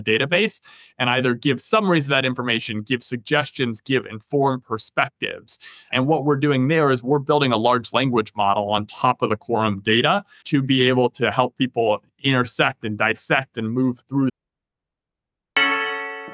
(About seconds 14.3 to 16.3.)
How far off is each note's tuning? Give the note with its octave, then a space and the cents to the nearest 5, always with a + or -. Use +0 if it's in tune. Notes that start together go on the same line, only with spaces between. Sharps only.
C#4 +0 A4 +0 F#5 +0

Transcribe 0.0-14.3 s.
database and either give summaries of that information, give suggestions, give informed perspectives. And what we're doing there is we're building a large language model on top of the quorum data to be able to help people intersect and dissect and move through